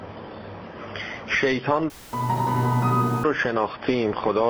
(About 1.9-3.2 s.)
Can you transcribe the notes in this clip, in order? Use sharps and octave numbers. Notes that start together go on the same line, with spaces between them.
B2 B5
F#3 A#5
B2 B5
B2 B5
F#3 D#6
A#3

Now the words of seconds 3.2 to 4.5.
رو شناختیم خدا